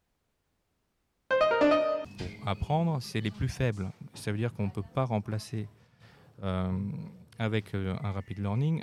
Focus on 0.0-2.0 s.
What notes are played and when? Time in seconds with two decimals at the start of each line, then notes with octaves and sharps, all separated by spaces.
1.31 C5
1.41 D#5
1.51 A#4
1.61 D4
1.71 D#5